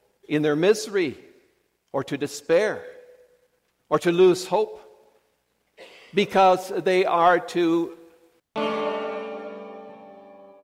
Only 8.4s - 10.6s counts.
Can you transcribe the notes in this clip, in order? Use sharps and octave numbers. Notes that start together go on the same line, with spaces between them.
G2 G3 A3 C#4 D4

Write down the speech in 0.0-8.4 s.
in their misery or to despair or to lose hope because they are to